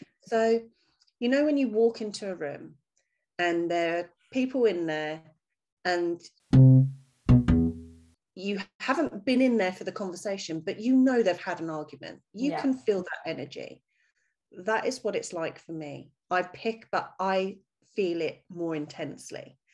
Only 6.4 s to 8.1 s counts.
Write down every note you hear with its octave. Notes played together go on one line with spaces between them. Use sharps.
C3
B2
E2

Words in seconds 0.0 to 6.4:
So, you know, when you walk into a room and there are people in there and